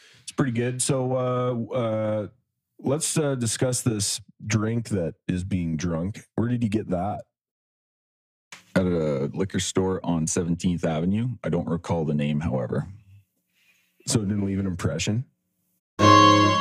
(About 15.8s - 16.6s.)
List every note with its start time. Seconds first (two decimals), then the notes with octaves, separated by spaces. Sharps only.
15.99 G#2 F3 G#3 C#5 C6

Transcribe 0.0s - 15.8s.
It's pretty good. So uh, uh, let's uh, discuss this drink that is being drunk. Where did you get that? at a liquor store on 17th Avenue. I don't recall the name, however. So it didn't leave an impression.